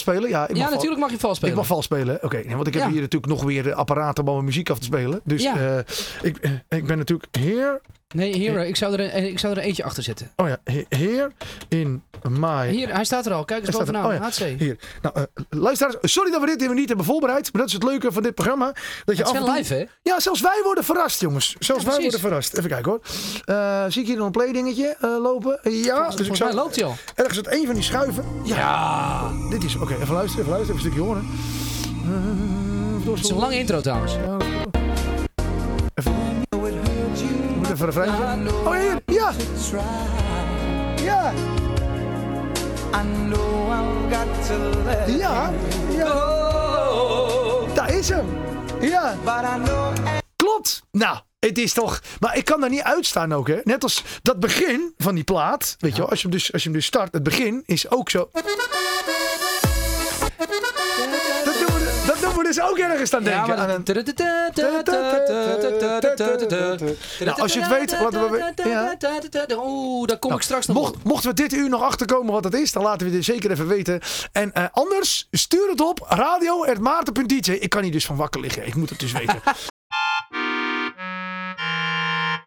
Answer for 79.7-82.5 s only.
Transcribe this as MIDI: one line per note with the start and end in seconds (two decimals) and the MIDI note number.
79.92 80.19 80
79.92 80.19 81
79.92 80.19 84
79.92 80.19 86
79.92 80.19 89
79.92 80.19 93
80.32 80.87 59
80.32 80.87 63
80.32 80.87 65
80.32 80.87 67
80.32 80.87 70
80.97 81.51 54
81.57 82.35 52
81.57 82.35 70
81.57 82.35 82
81.57 82.35 84
81.57 82.35 93
81.57 82.35 94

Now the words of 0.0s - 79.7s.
spelen? Ja, ik ja, natuurlijk mag je vals spelen. Ik mag vals spelen. Oké, nee, want ik heb Ja. hier natuurlijk nog weer eh, apparaten om mijn muziek af te spelen. Dus Ja. eh, ik, eh, ik ben natuurlijk heer. Nee, Here, ik zou, er een, ik zou er eentje achter zetten. Oh ja, he- heer in my. Hier, hij staat er al. Kijk eens bovenaan. oh ja, HC. Hier. Nou, eh, luisteraars, sorry dat we dit even niet hebben voorbereid. Maar dat is het leuke van dit programma. Dat je Het is af en wel toe- live, hè? Ja, zelfs wij worden verrast, jongens. Zelfs Ja, wij worden verrast. Even kijken hoor. Eh, zie ik hier nog een play dingetje eh, lopen? Ja, dus ik Volgens zou mij loopt hij al. ergens uit een van die schuiven. Ja. Dit is, oké, even luisteren, even luisteren, even een stukje horen. Het is een lange intro trouwens. Even. Even een Oh, hier. Ja. Ja. Ja. Ja. Daar is hem. Ja. Klopt. Nou, het is toch... Maar ik kan daar niet uitstaan ook, hè. Net als dat begin van die plaat. Weet je wel, als je, hem dus, als je hem dus start, het begin is ook zo... dus ook ergens aan denken. aan een... Nou, als je het weet, laten we... Ja. Oeh, daar kom ik straks nog Mocht, op. mochten we dit uur nog achterkomen wat het is, dan laten we het zeker even weten. En eh, anders, stuur het op radio.maarten.dj. Ik kan hier dus van wakker liggen. Ik moet het dus weten.